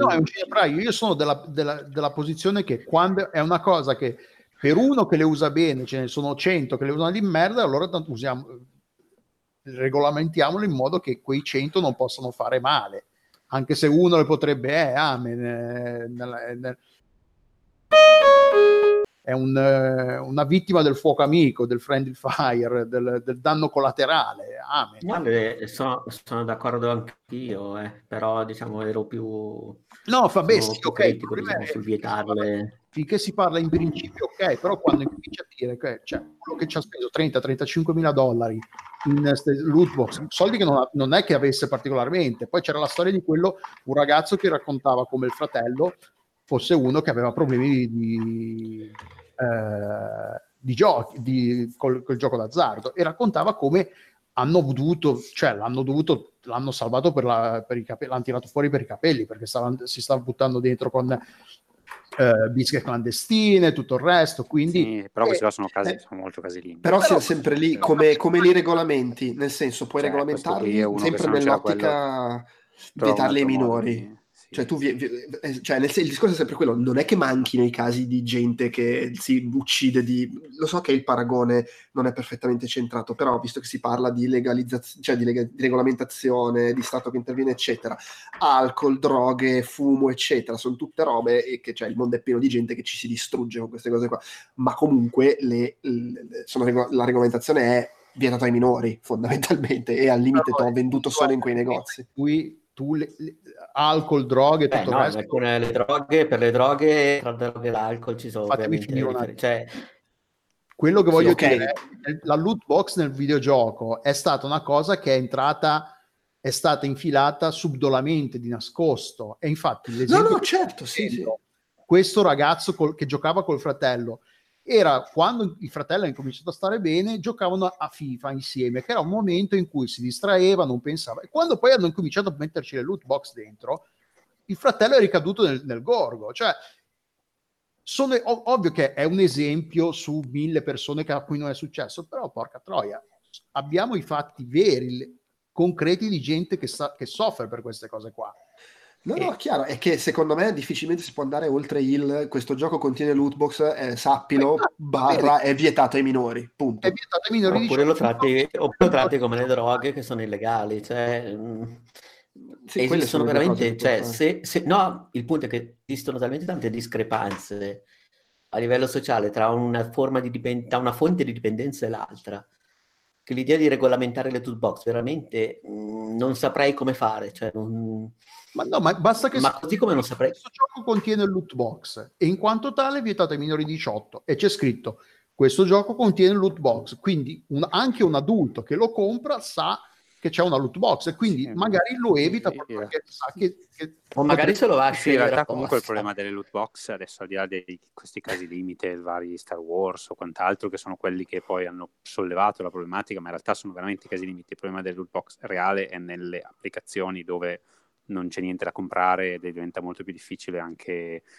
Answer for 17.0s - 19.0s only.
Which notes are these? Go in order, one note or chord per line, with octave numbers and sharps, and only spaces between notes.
D#5
C#5
G#4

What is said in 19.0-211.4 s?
è un, eh, una vittima del fuoco amico, del friendly fire, del, del danno collaterale. Amen. Vabbè, sono, sono, d'accordo anch'io, eh, però diciamo ero più... No, fa bene, sì, ok. Diciamo, sul vietarle finché si parla in principio, ok, però quando incomincia a dire che cioè, quello che ci ha speso 30-35 mila dollari in loot box, soldi che non, ha, non, è che avesse particolarmente, poi c'era la storia di quello, un ragazzo che raccontava come il fratello fosse uno che aveva problemi di, eh, di giochi, di, col, col gioco d'azzardo e raccontava come hanno dovuto, cioè l'hanno dovuto, l'hanno salvato per, la, per i capelli, l'hanno tirato fuori per i capelli perché stava, si stava buttando dentro con eh, bische clandestine, tutto il resto. Quindi, sì, però questi eh, sono, casi, eh, sono molto casilini. Però, però siamo sempre lì come, come li regolamenti, nel senso puoi cioè, regolamentarli sempre nell'ottica vietarli ai minori. Cioè, tu vi, vi, eh, cioè nel, il discorso è sempre quello, non è che manchino i casi di gente che si uccide di... Lo so che il paragone non è perfettamente centrato, però visto che si parla di legalizzazione, cioè di, lega, di regolamentazione, di Stato che interviene, eccetera, alcol, droghe, fumo, eccetera, sono tutte robe e che cioè, il mondo è pieno di gente che ci si distrugge con queste cose qua. Ma comunque le, le, sono, la regolamentazione è vietata ai minori, fondamentalmente, e al limite no, no, venduto solo in quei negozi. Qui tu le, le, alcol, droghe, eh, tutto eh, no, il resto. Le droghe, per le droghe, tra le droghe e l'alcol ci sono Fatemi ovviamente cioè... Quello che voglio sì, okay. dire è la loot box nel videogioco è stata una cosa che è entrata è stata infilata subdolamente di nascosto e infatti l'esempio no, no, certo, sì, sì. questo ragazzo col, che giocava col fratello era quando il fratello ha incominciato a stare bene, giocavano a FIFA insieme, che era un momento in cui si distraeva, non pensava. E quando poi hanno incominciato a metterci le loot box dentro, il fratello è ricaduto nel, nel gorgo. Cioè, sono, ov- ovvio che è un esempio su mille persone a cui non è successo, però porca troia, abbiamo i fatti veri, concreti di gente che, sa- che soffre per queste cose qua. No, no, chiaro, è che secondo me difficilmente si può andare oltre il questo gioco contiene lootbox, eh, sappilo, barra è vietato ai minori, punto. È vietato ai minori. Oppure lo tratti, oppure lo tratti come le droghe che sono illegali, cioè... Mm, sì, esistono veramente, cioè, se, se, no, il punto è che esistono talmente tante discrepanze a livello sociale tra una, forma di tra una fonte di dipendenza e l'altra, che l'idea di regolamentare le toolbox veramente mh, mm, non saprei come fare, cioè non ma no, ma basta che... Ma così come non saprei... Questo gioco contiene il loot box e in quanto tale è vietato ai minori 18 e c'è scritto questo gioco contiene loot box, quindi un, anche un adulto che lo compra sa che c'è una loot box e quindi sì, magari lo evita sì, perché sa che, che o magari se lo va a sì, in realtà comunque il problema delle loot box adesso al di là di questi casi limite vari Star Wars o quant'altro che sono quelli che poi hanno sollevato la problematica ma in realtà sono veramente casi limite il problema delle loot box reale è nelle applicazioni dove non c'è niente da comprare ed diventa molto più difficile anche